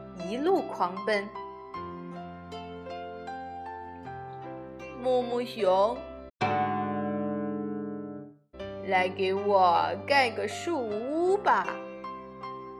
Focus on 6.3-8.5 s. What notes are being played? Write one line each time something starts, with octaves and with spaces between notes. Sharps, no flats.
G#2 D3 F#4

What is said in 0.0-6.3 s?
一路狂奔。木木熊，